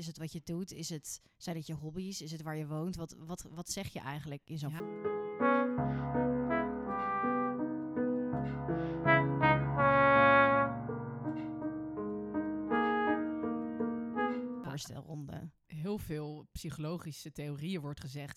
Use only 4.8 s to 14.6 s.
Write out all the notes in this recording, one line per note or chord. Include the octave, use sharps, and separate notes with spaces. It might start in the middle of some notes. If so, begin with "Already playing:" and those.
Already playing: E3 G#3 G#4
G#4
B3 C#4
C#2
B3 D#4
G#3 E4
G3 G4
B3
D#4
B3
C#2
E3
C#3 E4
C#2 D#4
A#2 C#4
A#2
A#2
A#3
D#4
D#4
G#3
D#4
A#3 G#4
D#4
A#3
A#3
B3 G#4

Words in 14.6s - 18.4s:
voorstelronde? heel veel psychologische theorieën wordt gezegd.